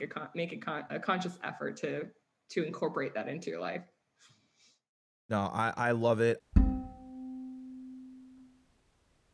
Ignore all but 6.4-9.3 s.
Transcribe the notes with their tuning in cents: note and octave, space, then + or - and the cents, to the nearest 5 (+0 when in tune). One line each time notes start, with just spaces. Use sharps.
C4 -25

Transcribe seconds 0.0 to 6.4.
a con- make a, con- a conscious effort to to incorporate that into your life. No, I, I love it.